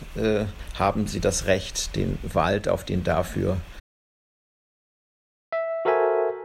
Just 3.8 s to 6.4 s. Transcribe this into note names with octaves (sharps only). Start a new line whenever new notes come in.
E5
F#4 A4 A#4 C5 E5 G#5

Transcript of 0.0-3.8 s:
äh, haben sie das Recht, den Wald auf den dafür